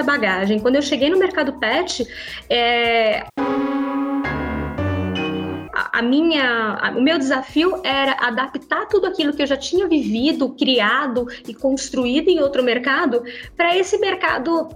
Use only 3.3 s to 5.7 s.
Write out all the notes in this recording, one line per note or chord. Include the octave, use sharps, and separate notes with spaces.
C4 C#4 G#4 B4
F1 D2 G#6 C7
F#2 D4
D#3 D#7 F#7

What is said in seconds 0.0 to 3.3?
bagagem. Quando eu cheguei no mercado pet, é,